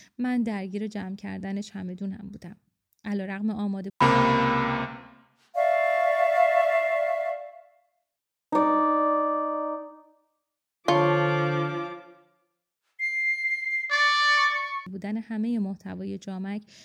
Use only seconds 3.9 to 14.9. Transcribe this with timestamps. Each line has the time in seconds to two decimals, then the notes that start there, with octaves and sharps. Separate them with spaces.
4.01 C#2 C3 A#3 B5
5.55 D5 E5 F5 C#6
8.52 D#4 D5
10.88 D3 F3 F4 C#5 A5 C#6 D6
13.00 C7
13.91 D5 C#6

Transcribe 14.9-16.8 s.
بودن همه محتوای جامک